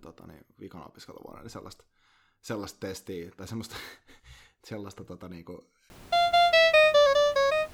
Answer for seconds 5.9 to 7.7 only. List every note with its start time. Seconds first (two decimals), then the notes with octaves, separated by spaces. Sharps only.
6.12 F5
6.33 F5
6.53 E5
6.73 D#5
6.94 D5
7.06 C#5
7.15 D5
7.36 C#5
7.51 D#5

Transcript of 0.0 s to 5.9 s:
tota, niin, viikon opiskeluvuonna, niin sellaista, sellaista testiä, tai semmoista, sellaista, tota, niin kuin,